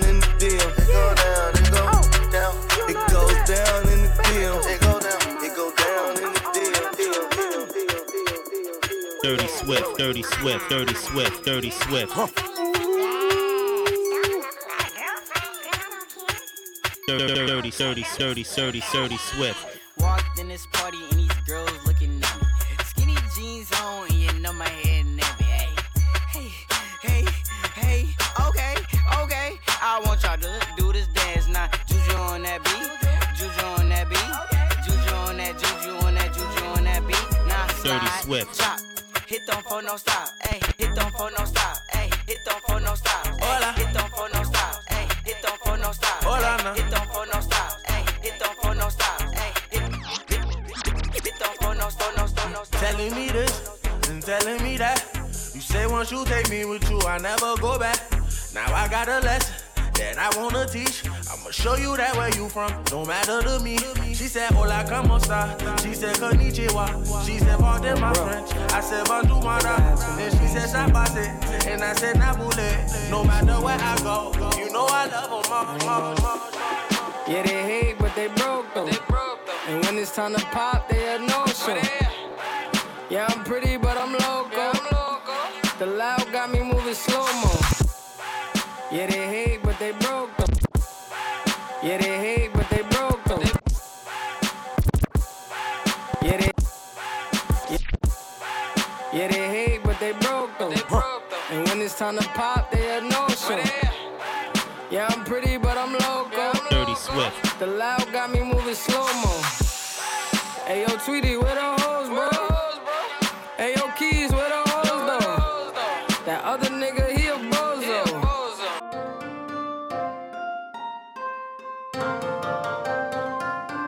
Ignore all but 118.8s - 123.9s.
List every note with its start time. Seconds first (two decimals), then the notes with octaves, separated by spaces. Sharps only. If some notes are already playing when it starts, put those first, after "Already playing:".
Already playing: A#3 F4
118.92 C4
119.06 D5
119.21 D4
119.48 D4 D5
119.90 C4 F4
120.33 F5
120.74 A#5
121.16 C5
121.59 C5
121.93 C4
122.00 A#3 C6
122.22 F3
122.42 F3 D5
122.64 A#3
122.85 C4 G5
123.12 C4
123.26 C6
123.40 F4
123.69 D4 C5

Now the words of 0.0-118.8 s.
in the DM. It go down, it go down. It goes down in the DM. It go down, it go down in the DM. Dirty Swift. Dirty Swift. Dirty Swift. Dirty Swift. Dirty, dirty, dirty, dirty, dirty, dirty Swift. Walked in this party no stop. Hey, hit them for no stop. Hey, hit them for no stop. Hey, hit them for no stop. Hey, hit them for no stop. Hola, na. Hit them for no stop. Hey, hit them for no stop. Hey, hit hit them for no stop. No stop. No stop. Telling me this and telling me that. You say once you take me with you, I never go back. Now I got a lesson that I wanna teach. I'ma show you that where you from, no matter to me. She said, Hola, como esta? She said, Konnichiwa. She said, Pardon my French. I said, Bonjour, madame. Then she said, Sabate. And I said, Nabule. No matter where I go, you know I love them all. Yeah, they hate, but they broke though. And when it's time to pop, they a no show. Oh, yeah, I'm pretty, but I'm loco. The loud got me moving slow mo. Yeah, they hate, but they broke though. Yeah, they hate, but they broke though. Yeah, they. Yeah, yeah they hate, but they broke though. And when it's time to pop, they a no show. Yeah, I'm pretty, but I'm loco. Dirty Swift. The loud got me moving slow mo. Hey yo, Tweety, where the hoes, bro? Hey yo, Keys, where the hoes though? That other nigga, he a bozo.